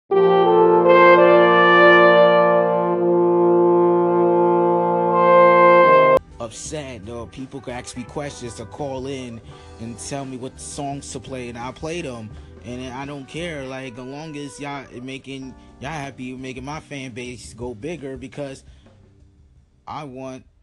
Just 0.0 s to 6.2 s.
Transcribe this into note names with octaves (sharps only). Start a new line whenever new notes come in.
A#2 F3 G4
A4
C5
D5
A#2 F3
C5
C3 D#3